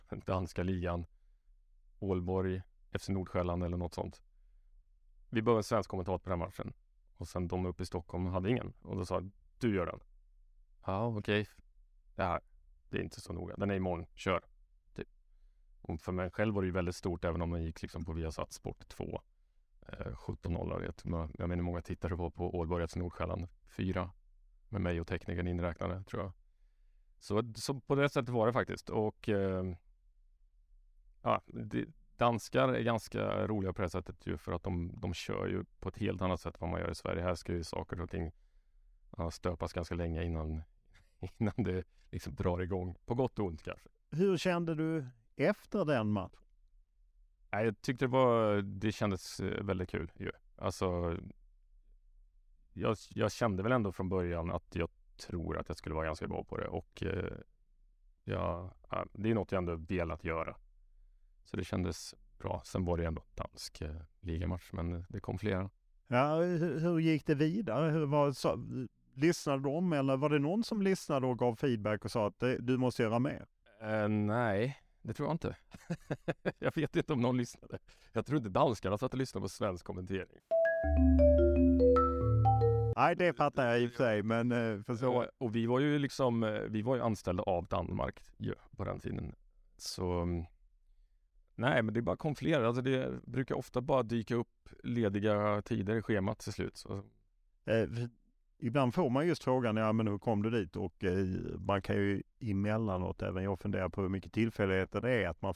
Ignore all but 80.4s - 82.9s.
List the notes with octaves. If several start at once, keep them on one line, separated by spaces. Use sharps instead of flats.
E5
G#6
D2
C4
D5
F4
C4
B4
E6
A2
G5
A#4